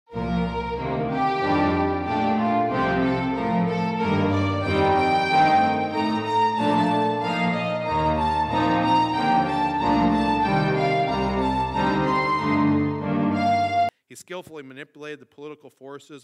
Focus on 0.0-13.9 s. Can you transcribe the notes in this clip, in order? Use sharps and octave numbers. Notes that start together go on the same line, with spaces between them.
C2 A#2 F3 A#4
D2 C3 D#3 A#3
G4
F2 D#3 G3 D4
A#2 A3 D4 G4
F4
C2 C3 F3 C4 G4
A4
A2 F3 A3 A#4
A4
G2 D#3 A#3 A#4
D5
F2 D#3 G3 C4 D#4 G5
G5
G2 D#3 A3 C4 D#4
A2 A3 D#4 A#5
A#5
A#2 F3 A3 D4 A5
A#2 F3 A#3 D#4 F5
D#5
D#2 D#3 A#3 D#4 A#5
A5
A#2 F3 C4 D#4 A#5
A#5
D#2 D3 F3 A#3 G5
A5
C2 A#2 F3 A3 D4 A#5
A5
C3 D#3 G3 G5
F5
C2 C3 G3 A#5
A5
D2 D3 G3 C4 D#4 A#5
C6
G2 D3 A3 D#4
G2 D#3 A#3 D4
F5